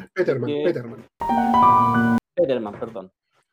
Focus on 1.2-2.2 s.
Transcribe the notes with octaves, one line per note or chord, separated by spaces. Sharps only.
A#5
A#3 G5
F#5
A#3
B5
A#2 D6
A#3
A#2 F#6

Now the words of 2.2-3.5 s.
Peterman, perdón.